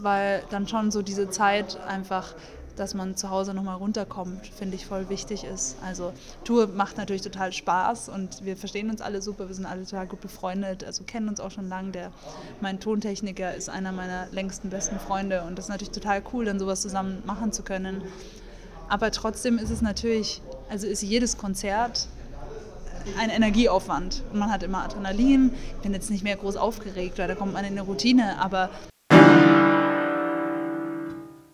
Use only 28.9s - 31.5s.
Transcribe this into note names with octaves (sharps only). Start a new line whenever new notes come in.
D3 E3 F3 G3 D4 D#4